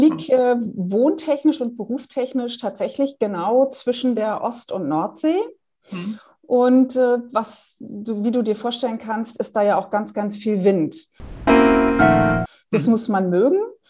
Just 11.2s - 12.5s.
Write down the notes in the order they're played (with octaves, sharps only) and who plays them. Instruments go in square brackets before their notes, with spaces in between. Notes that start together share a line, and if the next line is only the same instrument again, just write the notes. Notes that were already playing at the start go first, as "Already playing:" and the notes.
[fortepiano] A#3 C4 [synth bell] C#4 D#7 [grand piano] E4 F#4 A#4
[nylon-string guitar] A#2 F3 E5 [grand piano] D#3 A3 [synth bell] F#5 F6